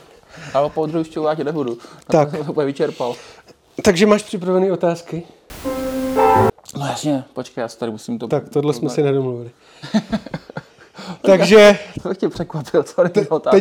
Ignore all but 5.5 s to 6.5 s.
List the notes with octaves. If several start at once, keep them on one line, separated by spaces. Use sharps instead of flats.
C4
A4 C5 G5 A5 B5
A1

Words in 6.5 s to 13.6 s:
No jasně, počkej, já si tady musím to... Tak, tohle jsme si nedomluvili. Takže To bych tě překvapil, co je otázka.